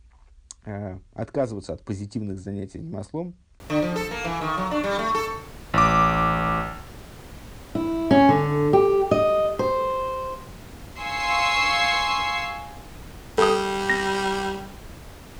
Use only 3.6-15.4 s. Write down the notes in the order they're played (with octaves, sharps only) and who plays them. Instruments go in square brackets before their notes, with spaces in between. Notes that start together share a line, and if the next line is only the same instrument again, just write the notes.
[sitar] D3
F3
A4
A#3
E3
D#3
F#3
D4
G3
A3
A4
[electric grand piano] A1 D6
[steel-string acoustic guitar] E4
C#4
D3
G4
D#5
C5
[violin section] F5 G#5 C6 C#6 E6 C7
[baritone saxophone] G3 [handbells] A4 D#6
[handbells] A#6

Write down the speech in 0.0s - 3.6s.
э, отказываться от позитивных занятий этим ослом,